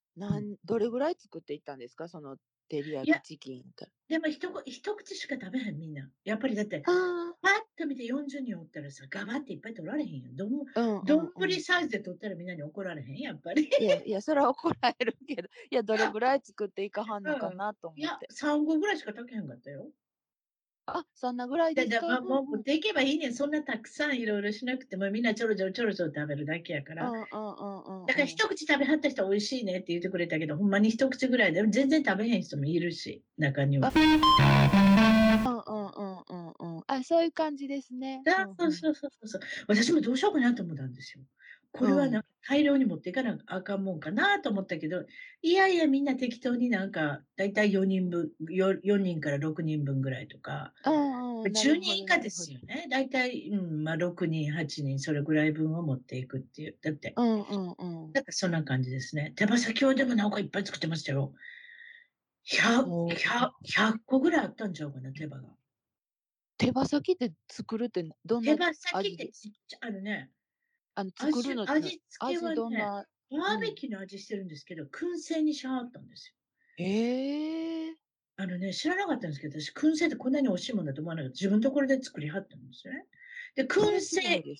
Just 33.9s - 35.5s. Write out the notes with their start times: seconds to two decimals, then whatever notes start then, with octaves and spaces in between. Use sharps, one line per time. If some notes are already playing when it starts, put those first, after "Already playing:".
33.96 D#4
34.23 C6
34.39 C#2
34.73 G3
34.97 A3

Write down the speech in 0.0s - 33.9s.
なん、どれぐらい作っていったんですか？その照り焼きチキンやったら。でも一口一口しか食べへん、みんな。やっぱりだって、あパッと見て40人おったらさ、ガバっていっぱい取られへんやん。どん、あ、うんうん、どうんん。サイズで取ったらみんなに怒られへん、やっぱり。いや、いや、それは怒られるけど、いや、どれぐらい作っていかはんのかなと思いやって。、3個ぐらいしか炊けへんかったよ。あ、そんなぐらいででですかまあもう持っていけばいいねん。そんなたくさんいろいろしなくても、みんなちょろちょろちょろちょろ食べるだけやから。だから一口食べはった人は美味しいねって言ってくれたけど、ほんまに一口ぐらいで、全然食べへん人もいるし、中にうんは。